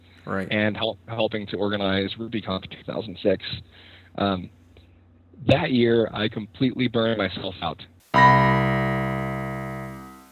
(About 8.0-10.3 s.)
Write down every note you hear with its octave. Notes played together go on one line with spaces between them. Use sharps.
C2 B5 A#6